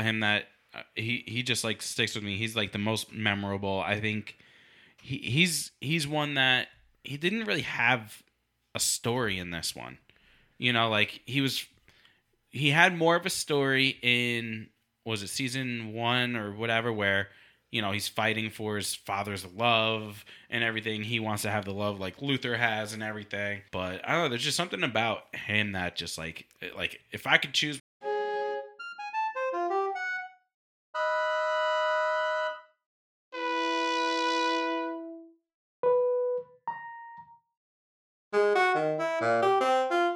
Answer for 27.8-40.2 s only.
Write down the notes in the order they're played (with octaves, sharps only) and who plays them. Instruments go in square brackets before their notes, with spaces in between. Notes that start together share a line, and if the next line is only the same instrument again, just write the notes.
[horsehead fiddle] G#4 [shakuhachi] C#5
[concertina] F6
G#5
A5
C5
F4
G4
F#5
D#5 B5 E6 F#6
[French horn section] E4 [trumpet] B4
[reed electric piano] B4
A#5
[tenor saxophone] G#3
F#4
D#3
E4
A#2
G4
C4
F4